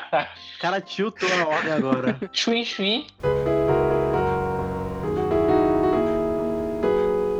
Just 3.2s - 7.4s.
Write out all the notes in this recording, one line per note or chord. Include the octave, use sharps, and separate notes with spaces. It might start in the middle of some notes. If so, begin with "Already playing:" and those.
C#2 G#4 B4
E4 G#4
C#2 F#4 A#4
E4 G#4
F#2 F#4 A#4
F#2
D#2 G#4
F#4
E4 G#4
D#2 D#4 F#4
F#4
A#3 E4 G#4
A#3
F#3 G#4 B4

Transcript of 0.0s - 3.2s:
O cara tiltou a ordem agora. Chuim, chuim.